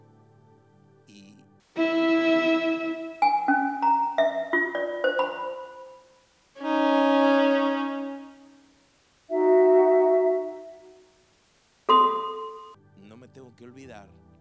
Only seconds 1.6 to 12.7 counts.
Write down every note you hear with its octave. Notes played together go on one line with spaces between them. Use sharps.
E4 E5
G#5
C#4
A#5
E5
F4
D5
C5
B5
C#4 D#4
D#4 F#4 E5
A4 C6 D#6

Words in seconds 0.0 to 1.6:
Y